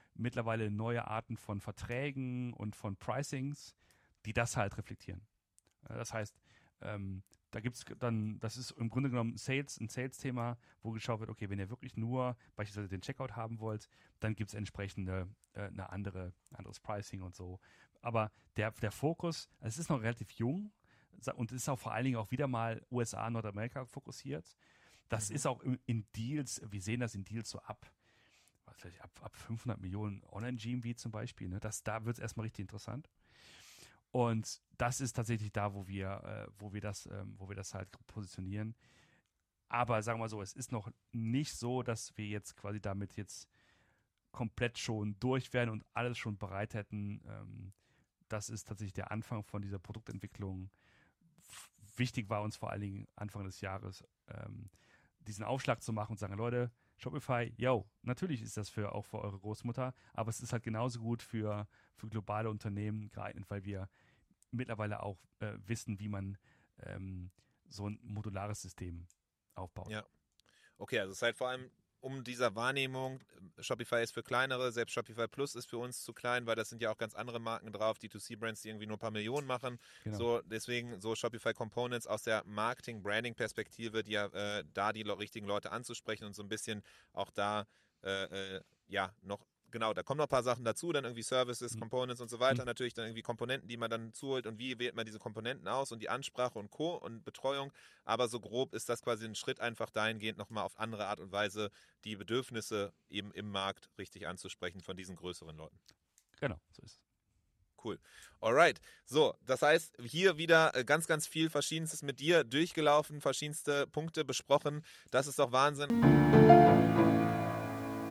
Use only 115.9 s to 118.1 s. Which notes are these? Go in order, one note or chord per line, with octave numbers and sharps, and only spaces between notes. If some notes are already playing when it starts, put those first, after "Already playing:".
Already playing: A#3 A#4
D2 D3 F3
D2 D3 F3 A3 A4
F4 F5
A1 A2 E3
A1 A2 E3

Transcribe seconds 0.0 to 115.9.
mittlerweile neue Arten von Verträgen und von Pricings, die das halt reflektieren. Das heißt, ähm, da gibt es dann, das ist im Grunde genommen Sales, ein Sales-Thema, wo geschaut wird, okay, wenn ihr wirklich nur beispielsweise den Checkout haben wollt, dann gibt es entsprechende äh, eine andere, anderes Pricing und so. Aber der, der Fokus, es ist noch relativ jung und ist auch vor allen Dingen auch wieder mal USA, Nordamerika fokussiert. Das mhm. ist auch in, in, Deals, wir sehen das in Deals so ab, was weiß ich, ab, ab 500 Millionen Online-GMV zum Beispiel. Ne? Das, da wird es erstmal richtig interessant. Und das ist tatsächlich da, wo wir, äh, wo wir das, ähm, wo wir das halt positionieren. Aber sagen wir mal so, es ist noch nicht so, dass wir jetzt quasi damit jetzt komplett schon durch wären und alles schon bereit hätten. Ähm, das ist tatsächlich der Anfang von dieser Produktentwicklung. Wichtig war uns vor allen Dingen Anfang des Jahres, ähm, diesen Aufschlag zu machen und sagen, Leute, Shopify, yo, natürlich ist das für auch für eure Großmutter, aber es ist halt genauso gut für, für globale Unternehmen geeignet, weil wir mittlerweile auch äh, wissen, wie man ähm, so ein modulares System aufbaut. Ja. Okay, also es ist halt vor allem um dieser Wahrnehmung, Shopify ist für kleinere, selbst Shopify Plus ist für uns zu klein, weil das sind ja auch ganz andere Marken drauf, die 2C-Brands, die irgendwie nur ein paar Millionen machen. Genau. So, deswegen so Shopify Components aus der Marketing-Branding-Perspektive, die ja äh, da die richtigen Leute anzusprechen und so ein bisschen auch da äh, äh, ja noch genau, da kommen noch ein paar Sachen dazu, dann irgendwie Services, mhm. Components und so weiter, mhm. natürlich dann irgendwie Komponenten, die man dann zuholt und wie wählt man diese Komponenten aus und die Ansprache und Co. und Betreuung. Aber so grob ist das quasi ein Schritt einfach dahingehend nochmal auf andere Art und Weise die Bedürfnisse eben im Markt richtig anzusprechen von diesen größeren Leuten. Genau, so ist es. Cool. Alright. So, das heißt, hier wieder äh, ganz, ganz viel Verschiedenstes mit dir durchgelaufen, verschiedenste Punkte besprochen. Das ist doch Wahnsinn.